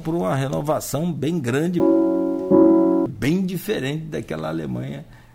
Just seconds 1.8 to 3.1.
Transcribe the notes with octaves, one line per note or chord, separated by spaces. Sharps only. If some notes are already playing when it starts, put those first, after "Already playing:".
Already playing: F#3 C#4 E4
F#3 C#4 E4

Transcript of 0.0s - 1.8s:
por uma renovação bem grande,